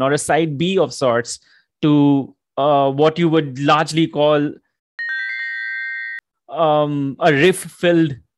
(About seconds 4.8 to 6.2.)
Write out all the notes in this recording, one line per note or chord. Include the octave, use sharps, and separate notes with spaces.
A#6
G6
B6
C7
A#6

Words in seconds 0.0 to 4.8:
or a side b of sorts to uh, what you would largely call